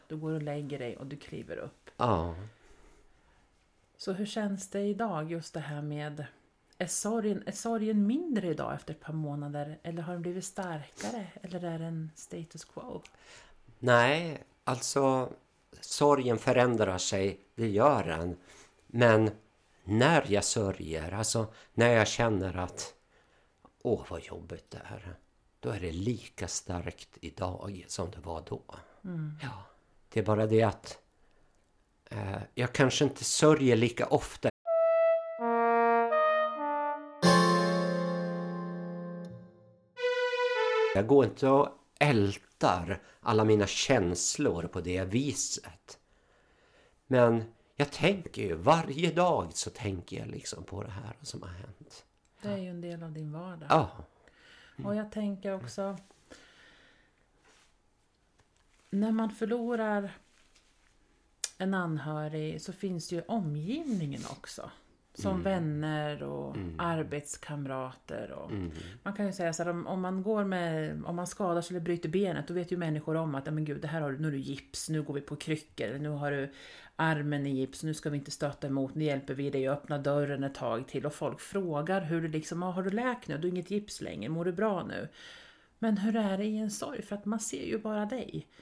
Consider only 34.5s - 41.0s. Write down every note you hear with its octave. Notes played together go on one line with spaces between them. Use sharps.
E5
A#3
D#5
D4
F3 G#3 C4 F4 A4 C#5
B4
A4